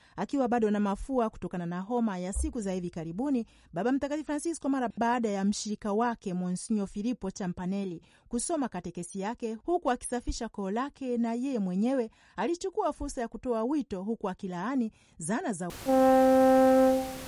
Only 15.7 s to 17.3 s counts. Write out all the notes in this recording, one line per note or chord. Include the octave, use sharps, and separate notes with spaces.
C4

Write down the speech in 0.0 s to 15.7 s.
akiwa bado na mafua kutokana na homa ya siku za hivi karibuni. Baba Mtakatifu Francisco mara baada ya mshirika wake Monsinyo Filipo Champanelli kusoma katekesi yake huku akisafisha koo lake, na yeye mwenyewe alichukua fursa ya kutoa wito huku akilaani zana za